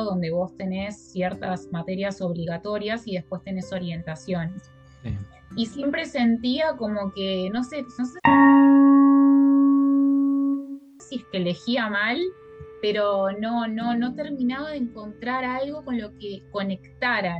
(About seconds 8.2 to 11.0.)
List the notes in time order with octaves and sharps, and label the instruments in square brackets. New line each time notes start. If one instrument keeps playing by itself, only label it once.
[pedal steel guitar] C#4 A#5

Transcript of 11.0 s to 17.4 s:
si es que elegía mal, pero no, no, no terminaba de encontrar algo con lo que conectara,